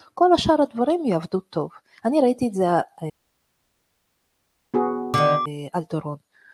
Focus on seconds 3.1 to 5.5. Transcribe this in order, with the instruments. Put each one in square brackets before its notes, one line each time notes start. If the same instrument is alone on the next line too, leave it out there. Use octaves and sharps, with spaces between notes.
[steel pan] B3 F#4 G#4
[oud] D3 D#3 [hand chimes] D6